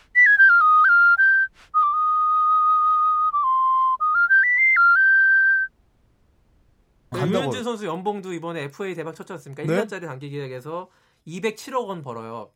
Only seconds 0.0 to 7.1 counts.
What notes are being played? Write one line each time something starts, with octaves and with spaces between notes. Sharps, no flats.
B6
G#6
G6
F6
D#6
G6
F6
G6
D#6
D6
D#6
D6
C6
D#6
F6
G6
B6
C7
F6
G6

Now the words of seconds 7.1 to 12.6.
그 간다고. 유현진 선수 연봉도 이번에 FA 대박 쳤지 않습니까? 네. 1년짜리 단기 계약에서 207억 원 벌어요.